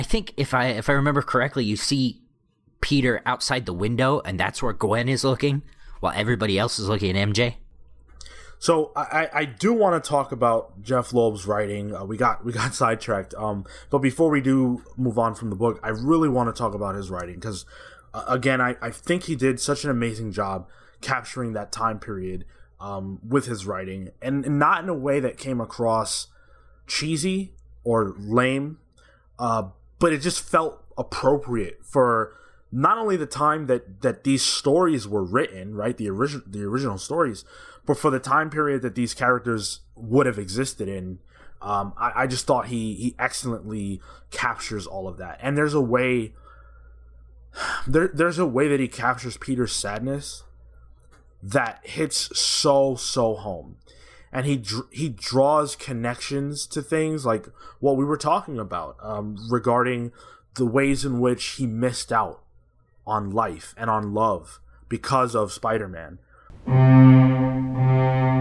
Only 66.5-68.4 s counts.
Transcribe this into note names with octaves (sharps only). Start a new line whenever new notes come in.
C3
C3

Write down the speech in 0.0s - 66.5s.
I think if I if I remember correctly, you see Peter outside the window, and that's where Gwen is looking, while everybody else is looking at MJ. So I, I- do want to talk about Jeph Loeb's writing. Uh, we got we got sidetracked. Um, but before we do move on from the book, I really want to talk about his writing because, uh, again, I, I think he did such an amazing job capturing that time period um, with his writing, and, and not in a way that came across cheesy or lame, uh, but it just felt appropriate for not only the time that that these stories were written, right, the original the original stories, but for the time period that these characters would have existed in. Um, I, I just thought he he excellently captures all of that, and there's a way. There, there's a way that he captures Peter's sadness that hits so so home and he dr- he draws connections to things like what we were talking about um, regarding the ways in which he missed out on life and on love because of Spider-Man.